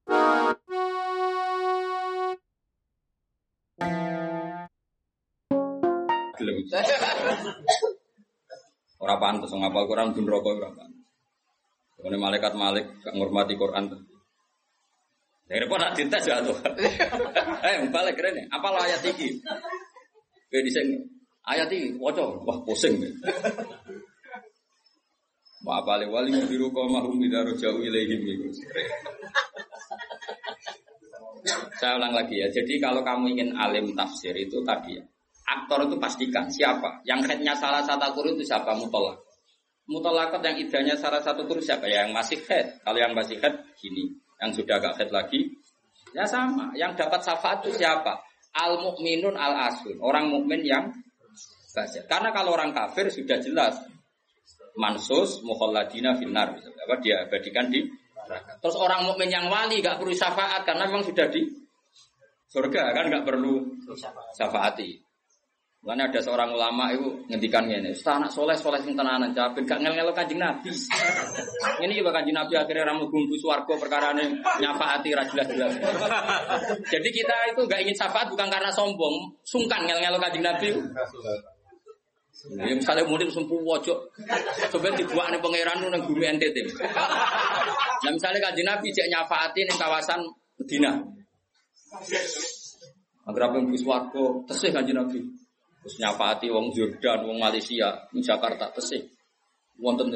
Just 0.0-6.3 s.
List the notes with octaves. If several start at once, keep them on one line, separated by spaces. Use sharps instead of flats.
A#3 B3 D#4 F#4 G#4 A#4
F#4
E3 F3 B6
C#4
F4
A#5